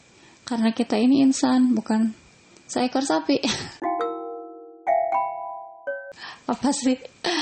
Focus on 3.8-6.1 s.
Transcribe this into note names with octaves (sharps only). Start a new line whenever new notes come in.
D#4 E4 F#4 F5 G5
A#4 E6
E5 F5 G5 G#5
G5 B5
C#5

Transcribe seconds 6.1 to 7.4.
apa sih?